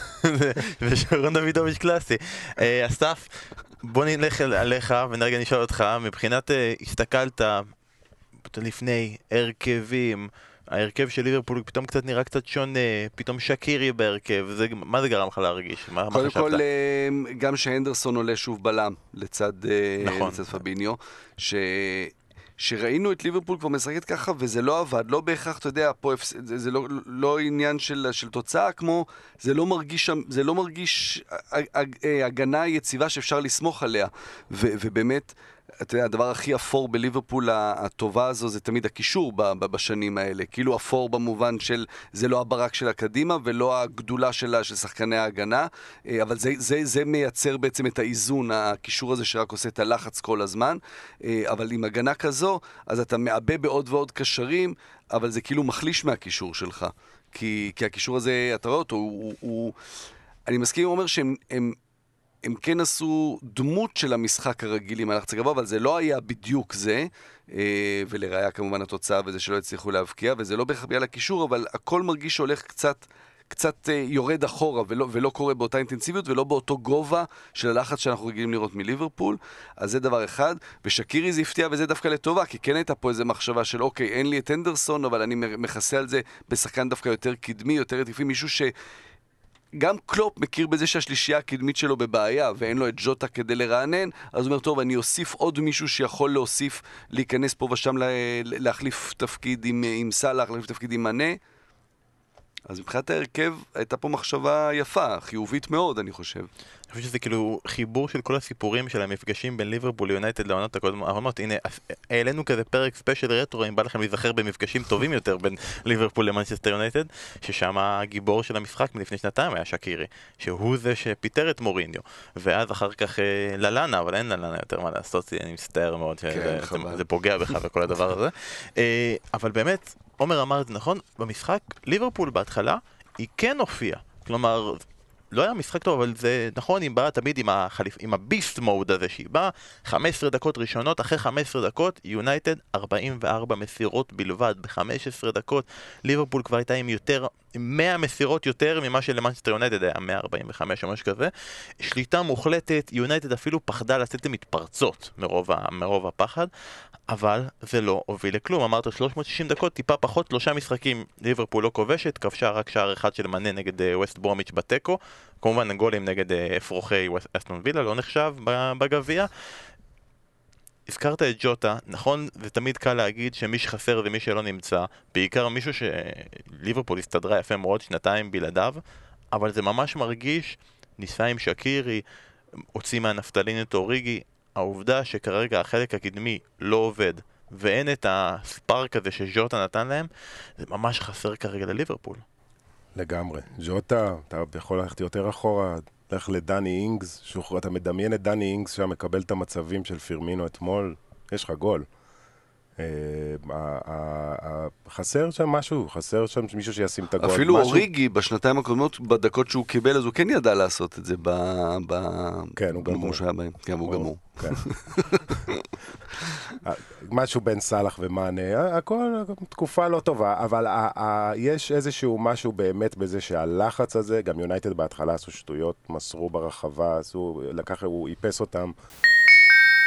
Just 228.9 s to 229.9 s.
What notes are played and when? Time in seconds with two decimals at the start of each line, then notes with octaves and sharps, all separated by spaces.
229.04 A#6
229.28 C#7
229.50 G6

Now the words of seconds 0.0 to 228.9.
זה- זה שרון דוידוביץ' קלאסי. אה, אסף, בוא נלך עליך ונרגע נשאל אותך, מבחינת אה, הסתכלת לפני הרכבים, ההרכב של ליברפול פתאום קצת נראה קצת שונה, פתאום שקירי בהרכב, זה, מה זה גרם לך להרגיש? מה, מה קודם חשבת? כל, אה, גם שהנדרסון עולה שוב בלם לצד, אה, נכון. לצד פביניו, ש... שראינו את ליברפול כבר משחקת ככה וזה לא עבד, לא בהכרח, אתה יודע, פה הפס... זה, זה לא, לא עניין של, של תוצאה, כמו זה לא מרגיש, זה לא מרגיש הג- אה, הגנה יציבה שאפשר לסמוך עליה, ו, ובאמת, אתה יודע, הדבר הכי אפור בליברפול הטובה הזו זה תמיד הקישור בשנים האלה, כאילו אפור במובן של זה לא הברק של הקדימה ולא הגדולה שלה של שחקני ההגנה, אה, אבל זה, זה, זה מייצר בעצם את האיזון, הקישור הזה שרק עושה את הלחץ כל הזמן, אה, אבל עם הגנה כזו, אז אתה מעבה בעוד ועוד קשרים, אבל זה כאילו מחליש מהקישור שלך, כי, כי הקישור הזה, אתה רואה אותו, הוא... הוא, הוא אני מסכים עם עומר שהם... הם, הם כן עשו דמות של המשחק הרגיל עם הלחץ הגבוה, אבל זה לא היה בדיוק זה, אה, ולראיה כמובן התוצאה וזה שלא הצליחו להבקיע, וזה לא בהכרח בגלל הקישור, אבל הכל מרגיש שהולך קצת... קצת אה, יורד אחורה ולא, ולא קורה באותה אינטנסיביות ולא באותו גובה של הלחץ שאנחנו רגילים לראות מליברפול. אז זה דבר אחד, ושקירי זה הפתיע וזה דווקא לטובה כי כן הייתה פה איזה מחשבה של אוקיי אין לי את הנדרסון אבל אני מכסה על זה בשחקן דווקא יותר קדמי, יותר התקפי, מישהו ש... גם קלופ מכיר בזה שהשלישייה הקדמית שלו בבעיה ואין לו את ג'וטה כדי לרענן, אז הוא אומר, טוב, אני אוסיף עוד מישהו שיכול להוסיף, להיכנס פה ושם לה, להחליף תפקיד עם, עם סאלח, להחליף תפקיד עם מנה. אז מבחינת ההרכב הייתה פה מחשבה יפה, חיובית מאוד, אני חושב. אני חושב שזה כאילו חיבור של כל הסיפורים של המפגשים בין ליברפול ליונייטד לעונות הקודמות. הנה, העלינו כזה פרק ספיישל רטרו, אם בא לכם להיזכר במפגשים טובים יותר בין ליברפול למנצ'סטר יונייטד, ששם הגיבור של המשחק מלפני שנתיים היה שקירי, שהוא זה שפיטר את מוריניו, ואז אחר כך אה, ללאנה, אבל אין ללאנה יותר מה לעשות, אני מצטער מאוד שזה חבל. זה פוגע בך וכל הדבר הזה. אה, אבל באמת, עומר אמר את זה נכון, במשחק ליברפול בהתחלה היא כן הופיעה. כלומר, לא היה משחק טוב, אבל זה נכון, היא באה תמיד עם, החליפ... עם ה beast mode הזה, שהיא באה 15 דקות ראשונות, אחרי 15 דקות, יונייטד 44 מסירות בלבד, ב-15 דקות, ליברפול כבר הייתה עם יותר, עם 100 מסירות יותר ממה שלמנצ'סטר יונייטד היה 145 או משהו כזה, שליטה מוחלטת, יונייטד אפילו פחדה לצאת למתפרצות מרוב. מרוב הפחד, אבל זה לא הוביל לכלום, אמרת 360 דקות, טיפה פחות, שלושה משחקים, ליברפול לא כובשת, כבשה רק שער אחד של מאנה נגד אה, ווסט ברומיץ' בתיקו, כמובן הגולים נגד אה, אפרוחי אסטון וילה לא נחשב בגביע. הזכרת את ג'וטה, נכון, זה תמיד קל להגיד שמי שחסר זה מי שלא נמצא, בעיקר מישהו שליברפול הסתדרה יפה מאוד שנתיים בלעדיו, אבל זה ממש מרגיש, ניסה עם שקירי, הוציא מהנפטלין את אוריגי, העובדה שכרגע החלק הקדמי לא עובד, ואין את הספארק הזה שז'וטה נתן להם, זה ממש חסר כרגע לליברפול. לגמרי. ז'וטה, אתה יכול ללכת יותר אחורה, לך לדני אינגס, שוחר, אתה מדמיין את דני אינגס שם מקבל את המצבים של פירמינו אתמול, יש לך גול. אה, חסר שם משהו, חסר שם מישהו שישים את הגול. אפילו. אוריגי בשנתיים הקודמות, בדקות שהוא קיבל, אז הוא כן ידע לעשות את זה ב... ב... כן, הוא גמור. שהיה בהם. כן, הוא גמור. כן. משהו בין סאלח ומאנה, הכל תקופה לא טובה, אבל יש איזשהו משהו באמת בזה שהלחץ הזה, גם יונייטד בהתחלה עשו שטויות, מסרו ברחבה, עשו, לקח, הוא איפס אותם,